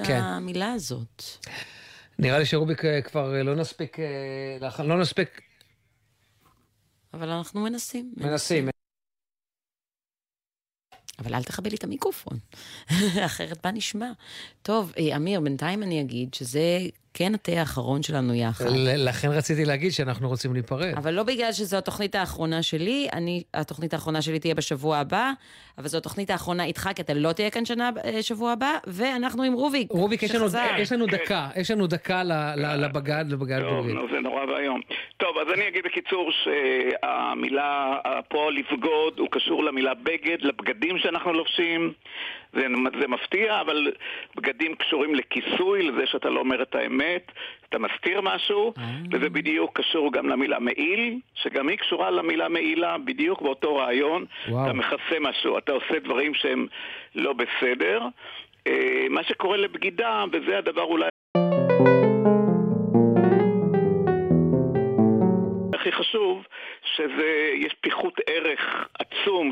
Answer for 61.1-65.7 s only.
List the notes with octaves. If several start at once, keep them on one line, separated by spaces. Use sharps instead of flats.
F3 D5
C#5
C3
B4
C3
B4
G#3 A4
G#3
F3
A#2
A#2
F#3 F4
F#4
G4
G3 G#4
E3
G4
G2
E2 F#4
E2
C3
A2 G4
A2
F#3
F#2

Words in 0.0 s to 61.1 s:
כן. המילה הזאת. נראה לי שרוביק כבר לא נספיק, לא נספיק, אבל אנחנו מנסים. מנסים. אבל אל תכבה לי את המיקרופון, אחרת מה נשמע? טוב, אה, אמיר, בינתיים אני אגיד שזה כן התה האחרון שלנו יחד. לכן רציתי להגיד שאנחנו רוצים להיפרד. אבל לא בגלל שזו התוכנית האחרונה שלי, אני, התוכנית האחרונה שלי תהיה בשבוע הבא, אבל זו התוכנית האחרונה איתך, כי אתה לא תהיה כאן שנה, אה, שבוע הבא, ואנחנו עם רוביק. רוביק, יש לנו-. יש לנו דקה, יש לנו דקה לבגד, לבגד טוב, בוגד. זה נורא ואיום. טוב, אז אני אגיד בקיצור שהמילה פה לבגוד הוא קשור למילה בגד, לבגדים שאנחנו לובשים. זה, זה מפתיע, אבל בגדים קשורים לכיסוי, לזה שאתה לא אומר את האמת, אתה מסתיר משהו, וזה בדיוק קשור גם למילה מעיל, שגם היא קשורה למילה מעילה, בדיוק באותו רעיון. וואו. אתה מכסה משהו, אתה עושה דברים שהם לא בסדר. אה, מה שקורה לבגידה, וזה הדבר אולי